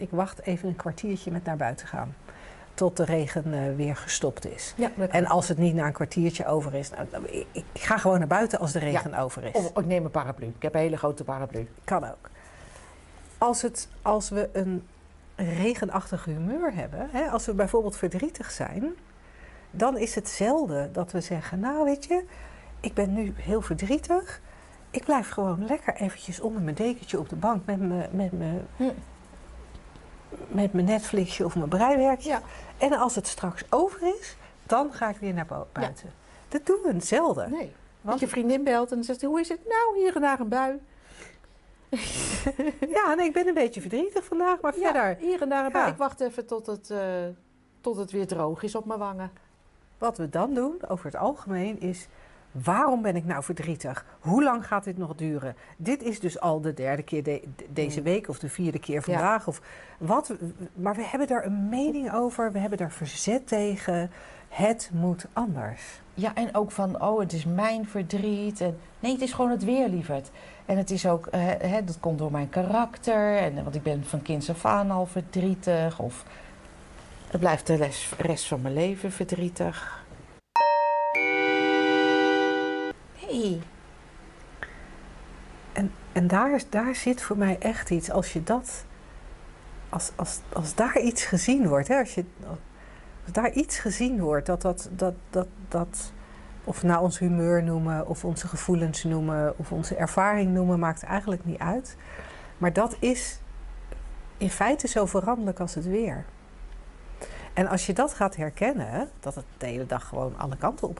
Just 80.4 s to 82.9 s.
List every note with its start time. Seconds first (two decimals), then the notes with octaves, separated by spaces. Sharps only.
80.56 D5 A#5
81.15 D#4 G4 B4 C#7 D7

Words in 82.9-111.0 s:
Nee. En, daar, daar zit voor mij echt iets. Als je dat... Als, als, als daar iets gezien wordt, hè, als, je, daar iets gezien wordt, dat dat, dat, dat, dat of nou ons humeur noemen, of onze gevoelens noemen, of onze ervaring noemen, maakt eigenlijk niet uit. Maar dat is in feite zo veranderlijk als het weer. En als je dat gaat herkennen, dat het de hele dag gewoon alle kanten op